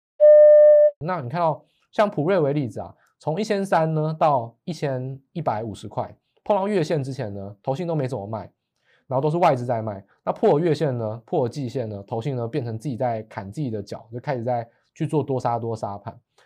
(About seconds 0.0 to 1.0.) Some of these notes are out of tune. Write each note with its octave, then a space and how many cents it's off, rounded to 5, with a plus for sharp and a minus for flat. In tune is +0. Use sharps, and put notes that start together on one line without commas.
D5 +35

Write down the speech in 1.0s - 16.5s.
那你看到像普瑞为例子啊，从一千三呢到一千一百五十块，碰到月线之前呢，投信都没怎么卖，然后都是外资在卖。那破月线呢，破季线呢，投信呢变成自己在砍自己的脚，就开始在去做多杀多杀盘。